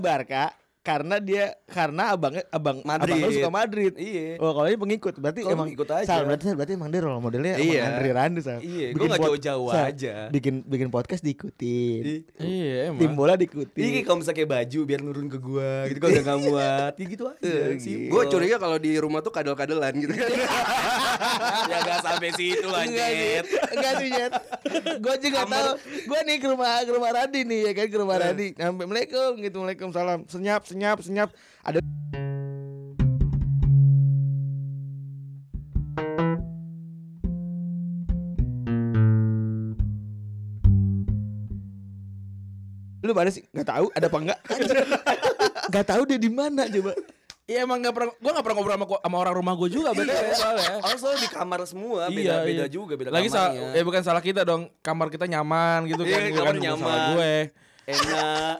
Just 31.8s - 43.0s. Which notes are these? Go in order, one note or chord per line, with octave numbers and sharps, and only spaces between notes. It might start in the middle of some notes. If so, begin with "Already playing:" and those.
Already playing: D3
C#3
C3
D3
D3
C#3
C#3
D3
D3
D#3
E3
E3
F3
F3
B2
A#2
A2
G#2
G2
G#2
G2